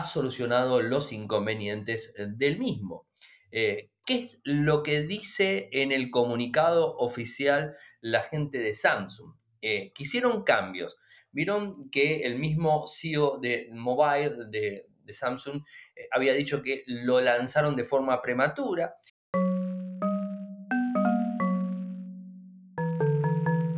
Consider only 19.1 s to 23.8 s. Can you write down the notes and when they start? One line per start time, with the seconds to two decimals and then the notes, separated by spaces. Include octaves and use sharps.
19.34 F#3
20.02 G3
20.71 B3
20.95 G3
21.05 A#3
21.40 F#3
22.78 E3
23.00 D3
23.24 E3
23.46 E3